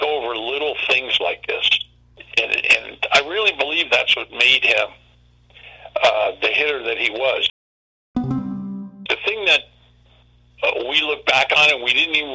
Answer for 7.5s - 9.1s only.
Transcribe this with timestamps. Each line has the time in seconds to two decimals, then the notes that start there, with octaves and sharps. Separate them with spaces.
8.16 B3
8.24 C3
8.31 C4
8.38 G3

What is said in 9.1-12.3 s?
The thing that uh, we look back on and we didn't even